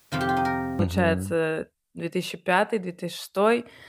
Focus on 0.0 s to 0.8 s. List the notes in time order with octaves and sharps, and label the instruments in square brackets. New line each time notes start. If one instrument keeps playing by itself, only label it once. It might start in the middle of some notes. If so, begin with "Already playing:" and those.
[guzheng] F2 C3 D#3 F4
G4
F4
D#4
A#4